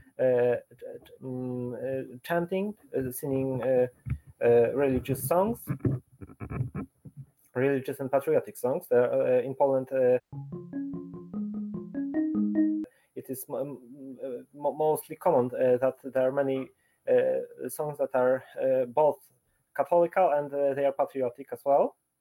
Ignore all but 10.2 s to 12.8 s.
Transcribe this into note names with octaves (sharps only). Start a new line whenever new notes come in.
C#3
F3
C#4
F3
F3
G#3
G#3
F3
C#4
D#4
G#3
D#4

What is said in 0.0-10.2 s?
uh, um, chanting singing religious songs. Religious and patriotic songs. In poland